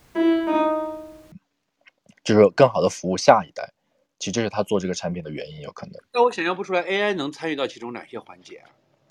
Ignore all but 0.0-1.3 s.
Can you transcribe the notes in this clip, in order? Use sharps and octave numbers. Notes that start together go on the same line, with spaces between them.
E4
D#4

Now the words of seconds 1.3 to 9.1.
就是更好的服务下一代。其实这是他做这个产品的原因，有可能。但我想象不出来，AI 能参与到其中哪些环节啊？